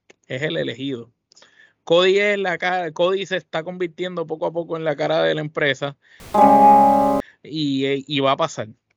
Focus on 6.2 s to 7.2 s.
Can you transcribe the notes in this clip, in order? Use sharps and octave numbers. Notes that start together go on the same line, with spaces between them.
C#3 G3 G#3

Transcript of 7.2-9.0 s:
y, va a pasar.